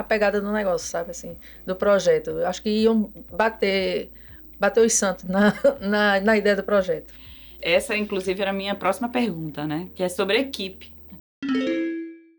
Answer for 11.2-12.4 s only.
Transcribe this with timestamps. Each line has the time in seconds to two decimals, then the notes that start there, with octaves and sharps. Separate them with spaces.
11.43 C#4
11.49 C4
11.55 A4
11.61 C5
11.67 E4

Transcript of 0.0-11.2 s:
pegada do negócio, sabe assim, do projeto. Eu acho que iam bater bater os santos na, na, na ideia do projeto. Essa, inclusive, era a minha próxima pergunta, né? Que é sobre a equipe.